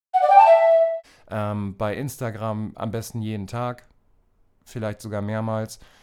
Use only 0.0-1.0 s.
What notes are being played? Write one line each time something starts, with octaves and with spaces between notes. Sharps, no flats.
F#5
D5
G5
A5
E5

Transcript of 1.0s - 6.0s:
Ähm, bei Instagram am besten jeden Tag, vielleicht sogar mehrmals.